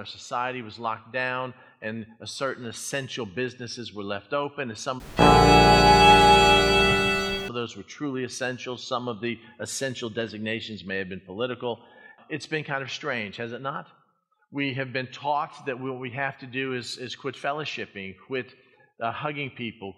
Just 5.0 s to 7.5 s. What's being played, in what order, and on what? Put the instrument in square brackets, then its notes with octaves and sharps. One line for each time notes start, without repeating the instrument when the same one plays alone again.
[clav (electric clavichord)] A#1 D3 [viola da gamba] G3 [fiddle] E5 F#5 [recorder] G#5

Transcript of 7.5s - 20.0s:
of those were truly essential, some of the essential designations may have been political. It's been kind of strange, has it not? We have been taught that what we have to do is, is quit fellowshipping, quit uh, hugging people,